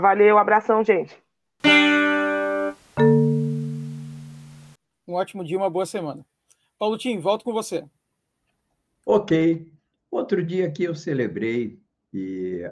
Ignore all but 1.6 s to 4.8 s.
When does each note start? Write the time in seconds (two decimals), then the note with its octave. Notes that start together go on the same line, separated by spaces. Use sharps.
1.64 G3 D4
2.97 D3 A#3 A4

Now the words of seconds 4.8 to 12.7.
Um ótimo dia, uma boa semana. Paulo Tim, volto com você. Ok. Outro dia que eu celebrei, e